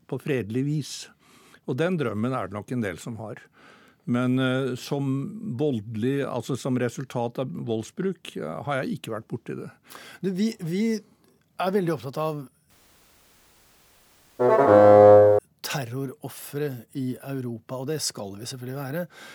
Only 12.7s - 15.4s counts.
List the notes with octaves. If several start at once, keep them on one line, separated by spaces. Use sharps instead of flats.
B2
A3
C#3
G#2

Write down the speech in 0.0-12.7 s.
på fredelig vis. Og den drømmen er det nok en del som har. Men uh, som voldelig, altså som resultat av voldsbruk, uh, har jeg ikke vært borti det. Vi, vi er veldig opptatt av